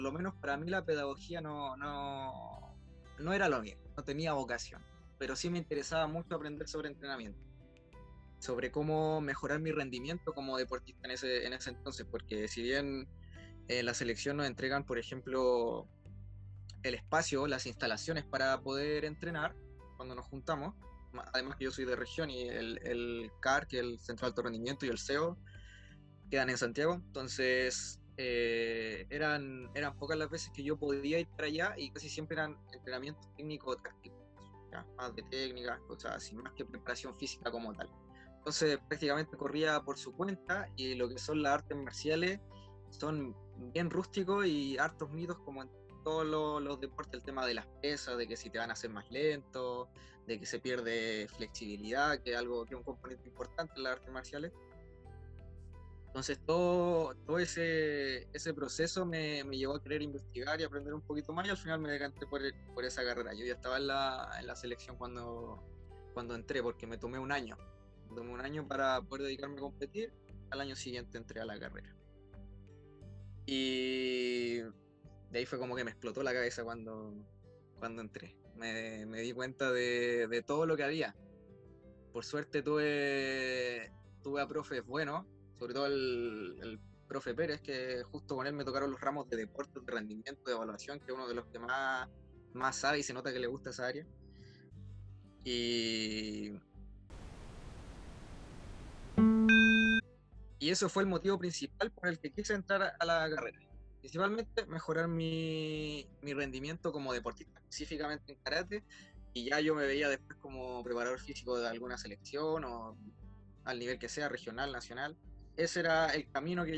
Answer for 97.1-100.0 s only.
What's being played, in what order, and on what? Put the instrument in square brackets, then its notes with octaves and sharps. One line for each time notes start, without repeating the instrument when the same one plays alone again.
[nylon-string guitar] A3
[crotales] G6 D#7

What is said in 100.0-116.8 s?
y eso fue el motivo principal por el que quise entrar a la carrera principalmente mejorar mi, mi, rendimiento como deportista, específicamente en karate, y ya yo me veía después como preparador físico de alguna selección o al nivel que sea, regional, nacional. Ese era el camino que